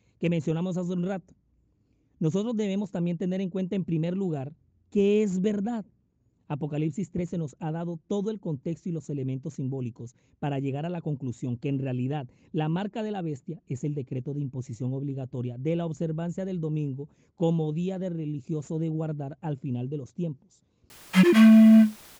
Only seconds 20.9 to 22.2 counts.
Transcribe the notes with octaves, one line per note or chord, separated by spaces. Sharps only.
F#3
F4
A3